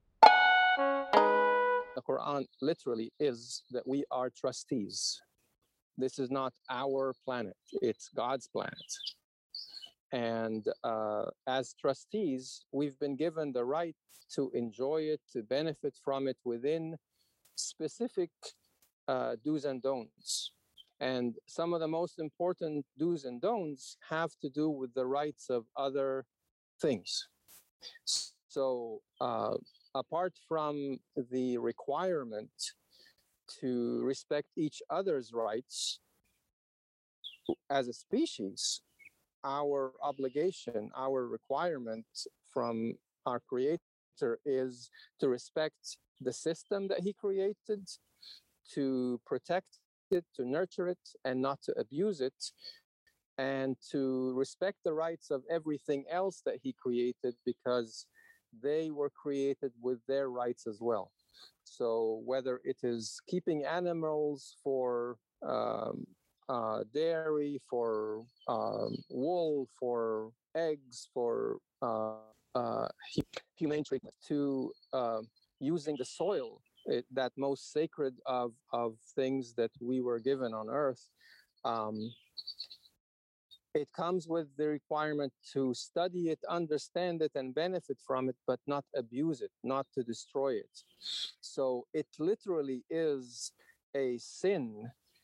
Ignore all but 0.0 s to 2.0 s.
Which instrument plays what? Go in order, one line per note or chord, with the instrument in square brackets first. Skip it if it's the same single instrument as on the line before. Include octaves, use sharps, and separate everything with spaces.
[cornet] F#5 [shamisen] G#5 A5
[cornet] C#4
[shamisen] G#3 D#4 [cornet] B4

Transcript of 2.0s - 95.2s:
the Quran literally is that we are trustees. This is not our planet, it's God's planet. And uh, as trustees, we've been given the right to enjoy it, to benefit from it within specific uh, do's and don'ts. And some of the most important do's and don'ts have to do with the rights of other things. So, uh, apart from the requirement to respect each other's rights as a species, our obligation, our requirement from our creator is to respect the system that he created, to protect to nurture it, and not to abuse it, and to respect the rights of everything else that he created because they were created with their rights as well. So, whether it is keeping animals for um, uh, dairy, for um, wool, for eggs, for uh, uh, humane treatment, to uh, using the soil, it, that most sacred of, of things that we were given on earth. Um, it comes with the requirement to study it, understand it, and benefit from it, but not abuse it, not to destroy it. So it literally is a sin